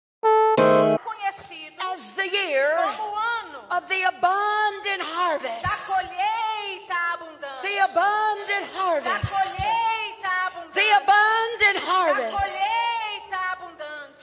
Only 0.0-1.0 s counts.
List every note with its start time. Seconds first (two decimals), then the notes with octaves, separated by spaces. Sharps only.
0.24 A4
0.57 D#3 A3 G#4 C5